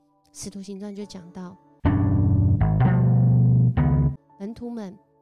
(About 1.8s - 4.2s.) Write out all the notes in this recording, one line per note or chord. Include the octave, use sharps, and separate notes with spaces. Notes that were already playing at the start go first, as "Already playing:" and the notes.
E1 G2 C#4 D4
G#1
B2 F3 G3 A3
C#2 D#3 B3